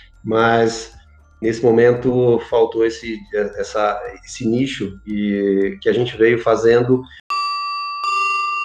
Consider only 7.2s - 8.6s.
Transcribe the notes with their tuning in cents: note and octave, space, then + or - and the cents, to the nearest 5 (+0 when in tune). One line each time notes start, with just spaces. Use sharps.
D6 -20
D6 +15